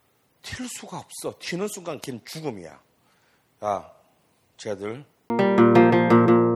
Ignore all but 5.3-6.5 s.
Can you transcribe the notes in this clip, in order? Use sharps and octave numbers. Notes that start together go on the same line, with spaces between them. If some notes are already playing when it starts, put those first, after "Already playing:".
Already playing: A#2 A#3
G3
A#2
F3 A#3
F3
A#2
A#2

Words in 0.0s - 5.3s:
튈 수가 없어. 튀는 순간 걔는 죽음이야. 야, 쟤들,